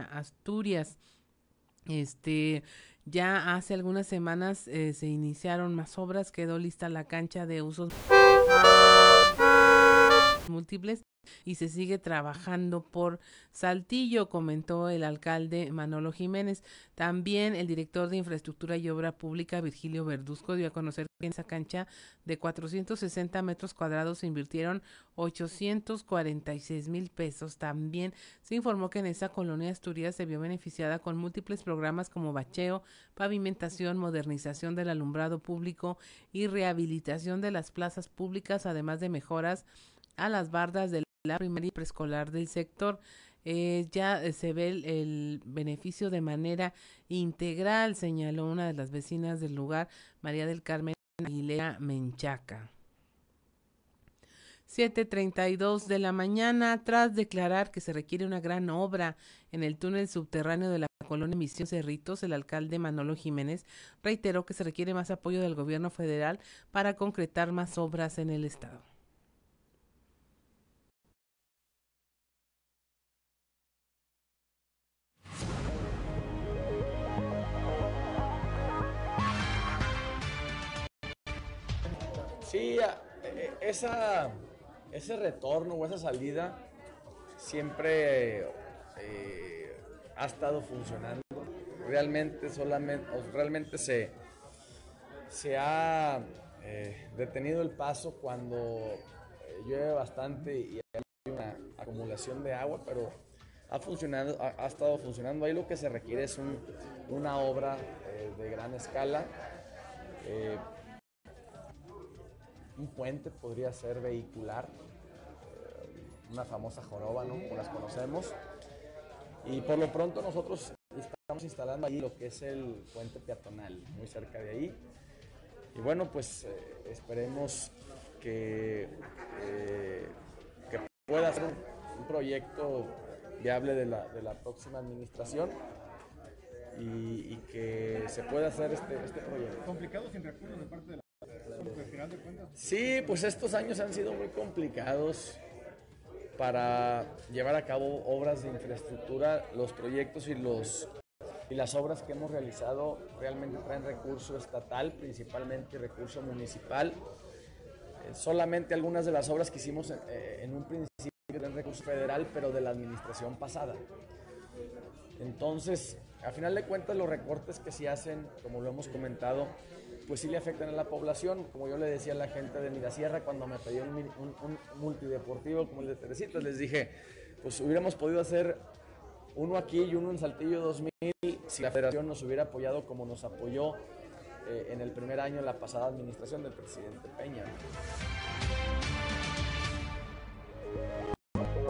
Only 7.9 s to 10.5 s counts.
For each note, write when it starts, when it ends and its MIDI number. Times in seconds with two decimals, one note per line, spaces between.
8.11 8.37 67
8.11 8.57 71
8.11 8.34 72
8.49 9.28 54
8.49 8.59 79
8.64 9.23 70
8.64 9.23 73
8.64 9.28 74
8.64 9.23 76
9.40 10.28 61
9.40 10.19 70
9.40 10.10 71
10.10 10.32 74